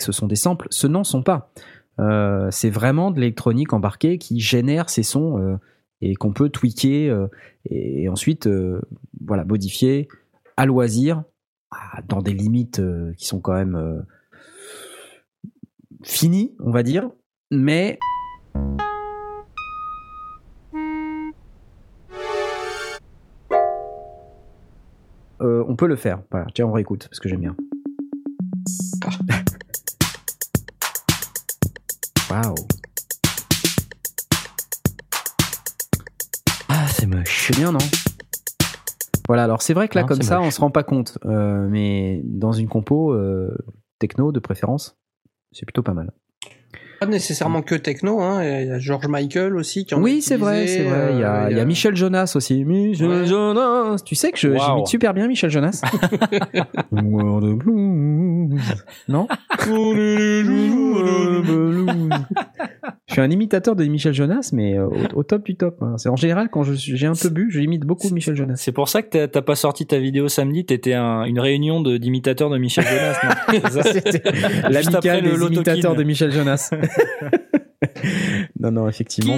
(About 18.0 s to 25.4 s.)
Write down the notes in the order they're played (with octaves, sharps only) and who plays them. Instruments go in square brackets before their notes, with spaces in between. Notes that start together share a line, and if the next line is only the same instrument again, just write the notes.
[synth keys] B5
C#2
G#4
D#6
[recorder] D#4
[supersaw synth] F#4 G#4 A4 D5
F6 G6 A6 C#7
[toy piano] F#4 G#4 B4 D#5 F5 G5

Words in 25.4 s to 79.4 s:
euh, on peut le faire. Voilà, tiens, on réécoute parce que j'aime bien. Waouh. Ah, c'est moche. C'est bien, non? Voilà, alors c'est vrai que là, Non, comme ça, moche. on se rend pas compte. euh, mais dans une compo euh, techno de préférence, c'est plutôt pas mal. Pas nécessairement que techno, hein. Il y a George Michael aussi qui en Oui, c'est vrai, c'est vrai. Il y, a, euh, il y a Michel Jonas aussi. Michel Ouais. Jonas. Tu sais que je- Wow. j'imite super bien Michel Jonas. World of Blues. Non? Je suis un imitateur de Michel Jonas, mais euh, au, au top du top. hein. C'est en général quand je suis- j'ai un peu bu, je imite beaucoup Michel Jonas. C'est pour ça que t'as- t'as pas sorti ta vidéo samedi, t'étais un, une réunion de- d'imitateurs de Michel Jonas, non? L'amical le des imitateurs de Michel Jonas. non, non, effectivement,